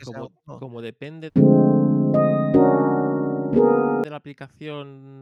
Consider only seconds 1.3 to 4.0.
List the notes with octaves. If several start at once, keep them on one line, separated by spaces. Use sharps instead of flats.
D3 F3 G#3 A3 C4
D#5
C#4 D4 F#4 A#4
A#3 B3 G#4 A#4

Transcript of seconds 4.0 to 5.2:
de la aplicación